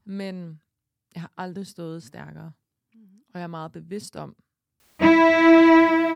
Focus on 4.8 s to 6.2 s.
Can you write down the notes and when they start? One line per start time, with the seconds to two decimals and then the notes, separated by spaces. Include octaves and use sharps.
5.00 E4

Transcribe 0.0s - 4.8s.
Men jeg har aldrig stået stærkere. Mhm. Og jeg er meget bevidst om,